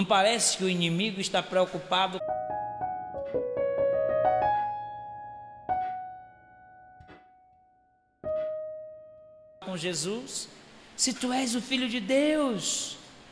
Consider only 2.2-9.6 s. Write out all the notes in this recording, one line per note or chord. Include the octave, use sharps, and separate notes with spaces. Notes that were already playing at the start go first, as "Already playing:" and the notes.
Already playing: D#5
F#5
G#5
F#5
C#5
B4
C#5
C#5
D#5
D#5
F#5
G#5
F#5
D#5